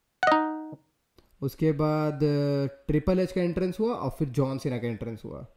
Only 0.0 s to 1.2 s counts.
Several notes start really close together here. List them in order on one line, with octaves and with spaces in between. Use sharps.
F#5 D#5 D#4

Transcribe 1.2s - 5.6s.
उसके बाद ट्रिपल एच का एंट्रेंस हुआ और फिर जॉन सीना का एंट्रेंस हुआ।